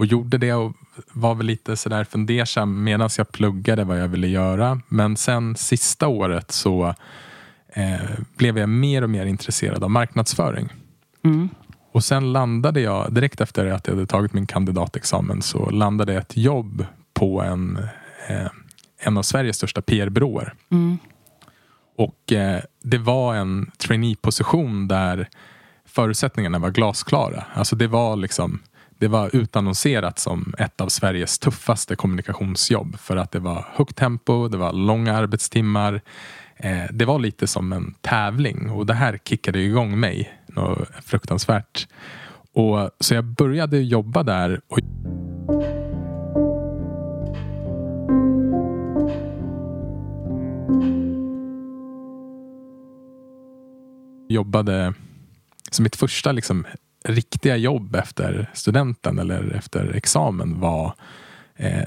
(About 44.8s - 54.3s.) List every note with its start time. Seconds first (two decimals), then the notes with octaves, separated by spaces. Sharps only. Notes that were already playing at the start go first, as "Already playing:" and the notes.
Already playing: F1
45.05 F2 D3
45.48 F1 D4
45.92 F2 D3
46.35 F1 D4
46.79 F2 D3
47.22 G1
47.66 F2 C3
48.09 G1 C4
48.52 F2 C3 F4
48.96 G1 D4
49.39 F2 C3
49.82 G1
50.25 F2 C3
50.69 F2 C4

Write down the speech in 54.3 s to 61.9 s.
jobbade som mitt första liksom, riktiga jobb efter studenten eller efter examen var Eh,